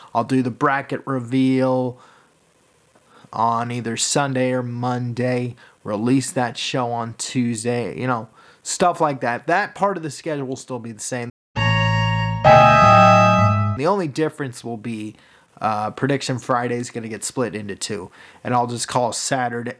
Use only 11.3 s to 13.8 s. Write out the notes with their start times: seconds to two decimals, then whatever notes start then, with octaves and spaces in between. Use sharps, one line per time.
11.57 A1 C#5 A#5
12.45 D2 B2 A3 D#5 E5 G5 G#5 D#6
12.82 A2 F#3
13.38 G#2